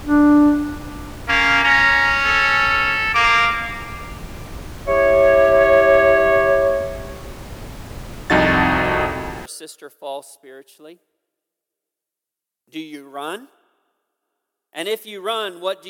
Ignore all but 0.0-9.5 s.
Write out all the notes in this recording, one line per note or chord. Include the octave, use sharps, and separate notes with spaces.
D4
A#3 C#4
C#4 A#5
A4
A#3 D6
E4 G4 C#5
C2 F2 D#4 F#4 A6